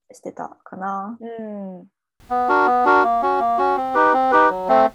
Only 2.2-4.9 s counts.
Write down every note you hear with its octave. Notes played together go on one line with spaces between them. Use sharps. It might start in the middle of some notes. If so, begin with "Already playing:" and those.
B3
D4 F#4 A#4
B3
D4 F#4 A#4
A#3
C#4 F#4
A#3
C#4 F#4
C4
D#4 G4 B4
C4
D#4 G4 B4
F#3
A3 C4